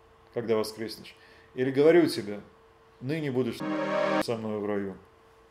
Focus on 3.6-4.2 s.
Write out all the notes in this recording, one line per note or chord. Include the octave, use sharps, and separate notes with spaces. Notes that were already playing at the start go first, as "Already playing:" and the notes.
Already playing: D#3 G3 C4 D#4 C#5
D5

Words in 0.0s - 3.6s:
когда воскреснешь. Или говорю тебе, ныне будешь